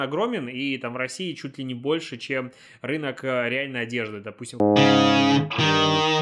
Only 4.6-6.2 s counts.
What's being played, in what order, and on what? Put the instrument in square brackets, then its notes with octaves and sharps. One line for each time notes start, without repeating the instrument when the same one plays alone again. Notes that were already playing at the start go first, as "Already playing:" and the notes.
Already playing: [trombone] G#2
[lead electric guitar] C#3
[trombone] G2 [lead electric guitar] D#3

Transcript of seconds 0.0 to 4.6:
огромен, и там в России чуть ли не больше, чем рынок э, реальной одежды, допустим,